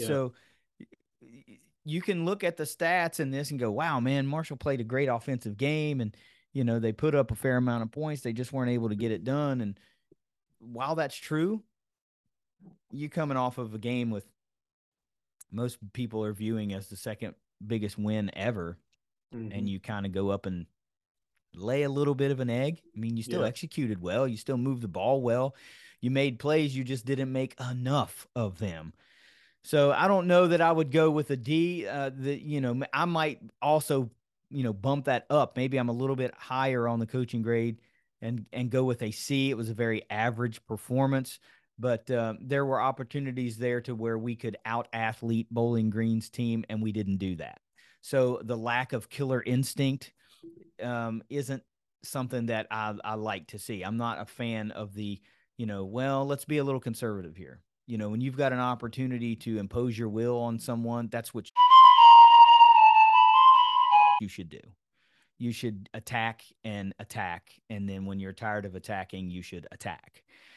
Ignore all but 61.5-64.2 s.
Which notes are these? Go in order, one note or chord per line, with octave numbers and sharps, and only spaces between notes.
B5
C6
B5
A#5
A5
A5
B5
C6
B5
G#5